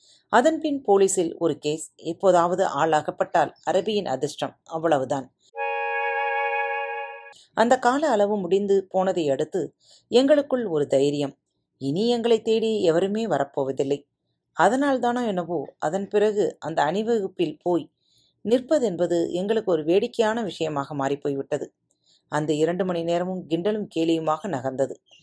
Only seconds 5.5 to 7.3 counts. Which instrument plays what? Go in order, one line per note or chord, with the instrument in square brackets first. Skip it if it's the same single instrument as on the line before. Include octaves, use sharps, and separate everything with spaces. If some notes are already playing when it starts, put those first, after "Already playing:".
[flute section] A#4 C#5 G#5